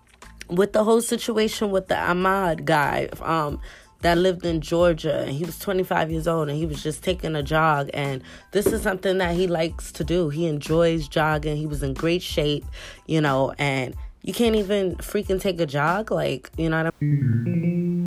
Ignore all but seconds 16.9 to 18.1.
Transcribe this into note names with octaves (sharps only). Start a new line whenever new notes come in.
D3
C#3
A#2
A2
A#2
F3
E3
F3